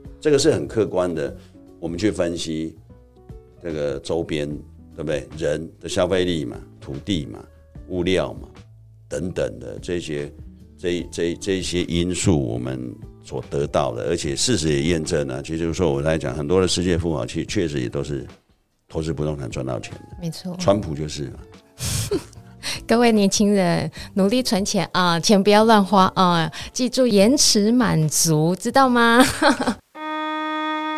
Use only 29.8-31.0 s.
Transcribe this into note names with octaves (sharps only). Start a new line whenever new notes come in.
D#4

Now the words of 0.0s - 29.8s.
这个是很客观的，我们去分析这个周边对不对？人的消费力嘛，土地嘛，物料嘛，等等的这些。这这这些因素，我们所得到的，而且事实也验证了。其实就是说，我来讲，很多的世界富豪，其实确实也都是投资不动产赚到钱的。没错，川普就是。各位年轻人，努力存钱啊，钱不要乱花啊，记住延迟满足，知道吗？